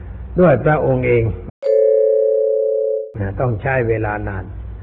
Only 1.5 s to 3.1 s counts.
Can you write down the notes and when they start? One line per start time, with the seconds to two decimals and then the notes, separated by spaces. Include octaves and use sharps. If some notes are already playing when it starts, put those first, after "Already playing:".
1.63 A4 C5 C#5